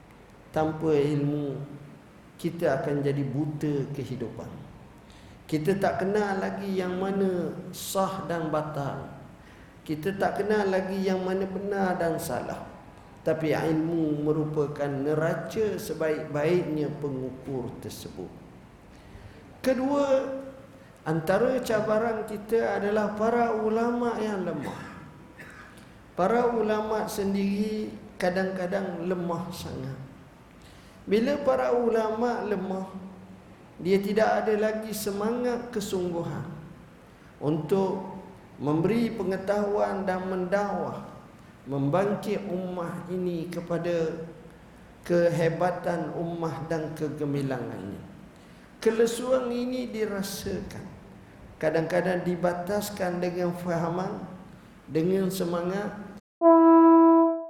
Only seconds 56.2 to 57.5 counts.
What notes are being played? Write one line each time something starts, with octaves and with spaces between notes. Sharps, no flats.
E4